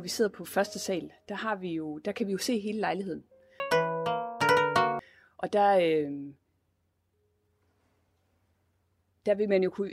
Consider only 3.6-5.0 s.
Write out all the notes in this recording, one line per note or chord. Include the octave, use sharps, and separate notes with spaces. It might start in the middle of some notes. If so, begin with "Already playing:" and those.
Already playing: C#5
E3 B4
A#3
D3 A#4
B4
A#4
A#3 F#4